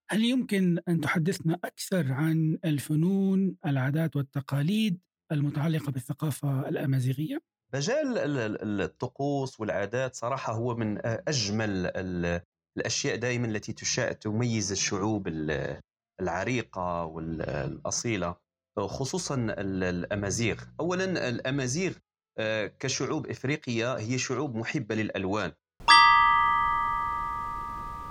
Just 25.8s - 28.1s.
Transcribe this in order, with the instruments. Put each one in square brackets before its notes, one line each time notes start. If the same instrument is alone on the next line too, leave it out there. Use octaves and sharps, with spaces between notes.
[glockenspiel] A#5 D6 D#6 G#6 B6 G7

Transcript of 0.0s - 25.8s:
هل يمكن أن تحدثنا أكثر عن الفنون، العادات والتقاليد المتعلقة بالثقافة الأمازيغية؟ مجال الطقوس والعادات صراحة هو من أجمل الأشياء دائما التي تشاء تميز الشعوب العريقة والأصيلة خصوصا الأمازيغ اولا الأمازيغ آه، كشعوب إفريقية هي شعوب محبة للألوان